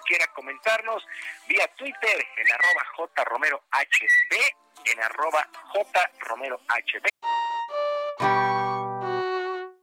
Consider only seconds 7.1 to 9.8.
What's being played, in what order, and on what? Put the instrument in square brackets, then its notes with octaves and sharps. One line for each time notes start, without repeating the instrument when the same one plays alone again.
[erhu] A#5
D5
[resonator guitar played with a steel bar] B2 G3 G4 [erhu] C#6
[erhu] F#4